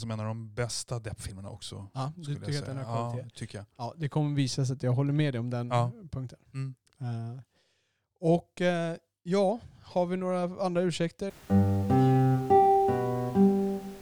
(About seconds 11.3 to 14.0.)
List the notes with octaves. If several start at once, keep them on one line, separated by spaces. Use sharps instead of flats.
G2
C3
G4
B2
G3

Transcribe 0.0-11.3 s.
som en av de bästa deppfilmerna också. Ja, du tycker att den har kvalitet? Ja, tycker jag. Ja, det kommer visa sig att jag håller med dig om den Ja. punkten. Mm. Eh, och eh, ja, har vi några andra ursäkter